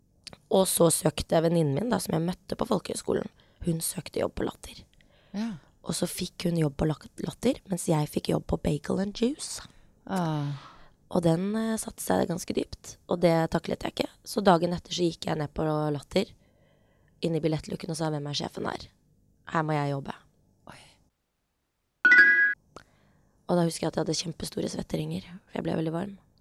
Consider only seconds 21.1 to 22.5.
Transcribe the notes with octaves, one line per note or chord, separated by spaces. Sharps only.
F#6
B6
G#6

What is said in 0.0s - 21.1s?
og så søkte venninnen min, da, som jeg møtte på folkehøyskolen, hun søkte jobb på Latter. Ja. Og så fikk hun jobb på Latter, mens jeg fikk jobb på Bagel and Juice. Ah. Og den uh, satte seg ganske dypt, og det taklet jeg ikke. Så dagen etter så gikk jeg ned på Latter, inn i billettluken og sa hvem er sjefen her? Her må jeg jobbe.